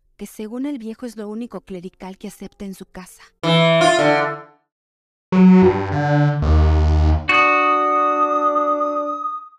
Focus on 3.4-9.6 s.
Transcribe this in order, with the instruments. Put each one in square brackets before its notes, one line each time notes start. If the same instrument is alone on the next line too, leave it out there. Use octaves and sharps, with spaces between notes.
[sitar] E3
F4
D3
[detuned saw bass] F#3
G2
D3
D#2
[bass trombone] D4 [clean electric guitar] F#4 [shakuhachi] D#6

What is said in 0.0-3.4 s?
que según el viejo es lo único clerical que acepta en su casa,